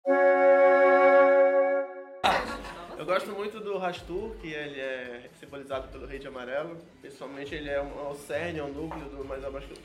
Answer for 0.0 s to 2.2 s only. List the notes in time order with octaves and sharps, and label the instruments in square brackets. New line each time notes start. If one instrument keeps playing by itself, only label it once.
[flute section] C#4 F#4 C#5 F#5